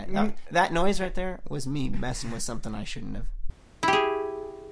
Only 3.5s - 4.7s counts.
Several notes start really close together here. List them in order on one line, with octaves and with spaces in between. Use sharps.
E4 G4 G#4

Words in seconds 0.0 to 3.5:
I, that, that noise right there was me messing with something I shouldn't have.